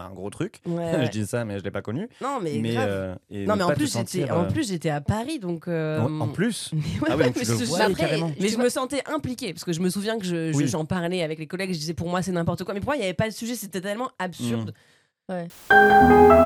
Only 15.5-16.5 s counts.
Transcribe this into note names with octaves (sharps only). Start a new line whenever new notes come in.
G#3 G5 G6
G5 G6
E2
G#4 G#5
E5 E6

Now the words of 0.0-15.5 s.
même un gros truc. Ouais, je dis ça, mais je l'ai pas connu. Non, mais, mais grave. euh, et non, mais en plus, euh, plus, j'étais à Paris, donc. euh, en, en plus. Mais ouais, Ah mais je- vois après. Mais me sentais impliquée parce que je me souviens que je, je- Oui. j'en parlais avec les collègues, je disais pour moi c'est n'importe quoi. Mais pour moi il n'y avait pas de sujet, c'était tellement absurde. Ouais.